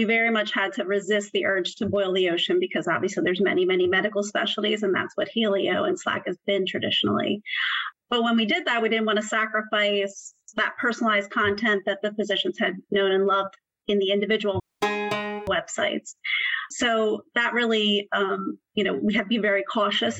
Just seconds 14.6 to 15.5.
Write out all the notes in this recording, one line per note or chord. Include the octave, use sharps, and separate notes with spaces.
G#3 G#4
G#3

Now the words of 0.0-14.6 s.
very much had to resist the urge to boil the ocean because obviously there's many many medical specialties and that's what Healio and slack has been traditionally but when we did that we didn't want to sacrifice that personalized content that the physicians had known and loved in the individual